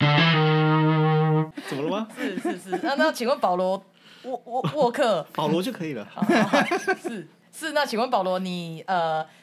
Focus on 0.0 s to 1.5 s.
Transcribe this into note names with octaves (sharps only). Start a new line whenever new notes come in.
D3
E3
D#3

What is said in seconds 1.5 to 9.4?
怎么了吗？是是是，那那请问保罗沃沃沃克， 保罗就可以了。好好好是是，那请问保罗，你呃